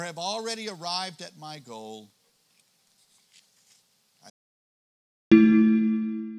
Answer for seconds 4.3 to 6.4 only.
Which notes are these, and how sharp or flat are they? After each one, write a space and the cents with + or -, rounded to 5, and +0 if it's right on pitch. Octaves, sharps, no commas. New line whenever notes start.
A3 +0 E4 -10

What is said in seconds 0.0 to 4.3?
have already arrived at my goal I